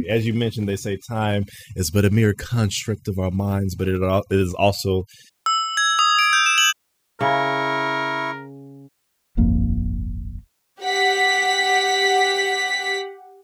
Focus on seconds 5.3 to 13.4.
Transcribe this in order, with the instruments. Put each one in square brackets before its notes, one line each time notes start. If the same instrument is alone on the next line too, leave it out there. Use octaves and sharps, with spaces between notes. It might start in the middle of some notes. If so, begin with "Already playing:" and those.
[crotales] E6
G#6
D#6
D7
G6
E7
F#7
[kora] C#3 [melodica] E4 C#6 [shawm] A#4
[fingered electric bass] D1 G1 F2 A#3
[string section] G4 F#5 B6